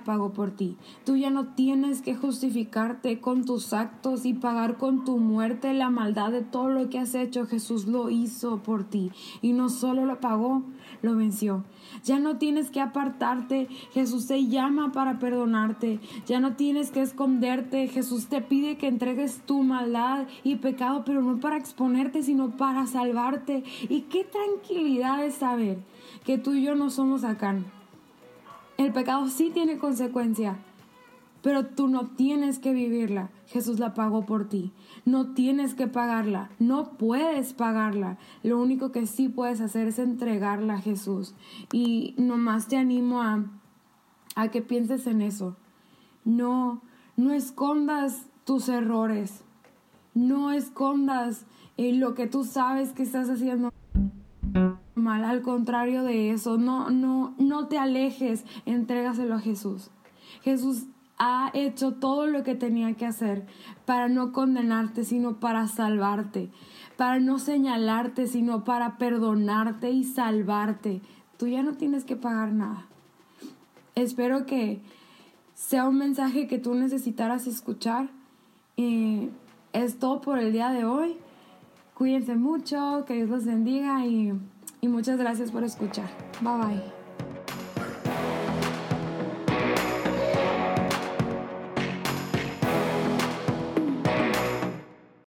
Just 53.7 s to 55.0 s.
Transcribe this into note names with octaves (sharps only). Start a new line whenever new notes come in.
G3
G3
F#3